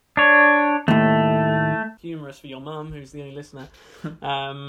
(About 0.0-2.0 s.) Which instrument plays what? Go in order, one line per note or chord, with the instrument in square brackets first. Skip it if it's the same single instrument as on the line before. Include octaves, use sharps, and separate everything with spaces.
[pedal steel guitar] D4 C#5
[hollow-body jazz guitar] D#2 A2 [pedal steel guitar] A3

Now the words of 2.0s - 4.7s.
humorous for your mum, who's the only listener. Um,